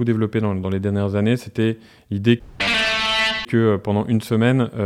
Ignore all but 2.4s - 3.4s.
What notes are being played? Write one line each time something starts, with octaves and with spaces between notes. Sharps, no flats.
G2
A#3
A3